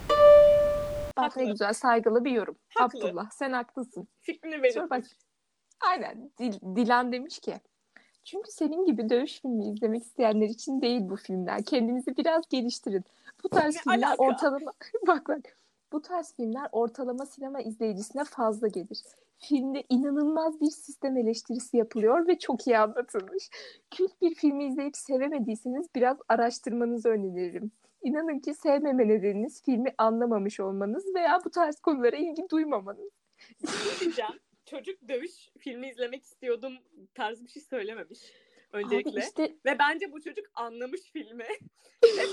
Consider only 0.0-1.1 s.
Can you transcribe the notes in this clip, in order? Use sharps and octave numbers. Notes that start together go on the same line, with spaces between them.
D5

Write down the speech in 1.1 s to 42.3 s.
Bak ne Haklı. güzel saygılı bir yorum. Haklı. Abdullah sen haklısın. Fikrini Sonra bak belirtmiş. aynen Dil- Dilan demiş ki çünkü senin gibi dövüş filmi izlemek isteyenler için değil bu filmler. Kendinizi biraz geliştirin. Bu tarz Ne filmler alaka? ortalama bak bak bu tarz filmler ortalama sinema izleyicisine fazla gelir. Filmde inanılmaz bir sistem eleştirisi yapılıyor ve çok iyi anlatılmış. Kült bir filmi izleyip sevemediyseniz biraz araştırmanızı öneririm. İnanın ki sevmeme nedeniniz filmi anlamamış olmanız veya bu tarz konulara ilgi duymamanız. diyeceğim. Çocuk dövüş filmi izlemek istiyordum tarzı bir şey söylememiş. Öncelikle. Abi işte Ve bence bu çocuk anlamış filmi. Ve